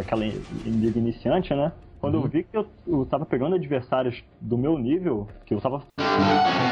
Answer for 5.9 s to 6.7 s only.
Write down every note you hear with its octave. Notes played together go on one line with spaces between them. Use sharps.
D3 G3
G2 A4
F#5
F2 C#4
B2